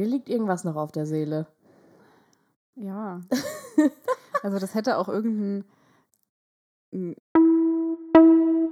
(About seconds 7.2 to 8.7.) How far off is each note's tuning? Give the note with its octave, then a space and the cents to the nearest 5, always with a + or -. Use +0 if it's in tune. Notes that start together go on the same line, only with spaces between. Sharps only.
E4 -10
E4 -15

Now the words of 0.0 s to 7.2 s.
Dir liegt irgendwas noch auf der Seele. Ja. also das hätte auch irgendein ein,